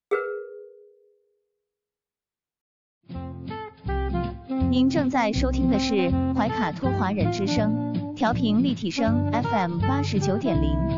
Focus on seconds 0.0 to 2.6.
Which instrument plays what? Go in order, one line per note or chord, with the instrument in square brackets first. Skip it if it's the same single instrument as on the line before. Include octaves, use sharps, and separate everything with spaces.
[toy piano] G#4 A#4 B4